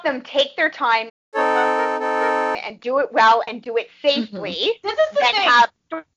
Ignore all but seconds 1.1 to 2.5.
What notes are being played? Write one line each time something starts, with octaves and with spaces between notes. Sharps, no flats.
C4 D#4 A4 C#5
F#5
A#4
C4 D#4 A4
A#4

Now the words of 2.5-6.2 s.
and do it well and do it safely mm-hmm. This is the than thing. have stories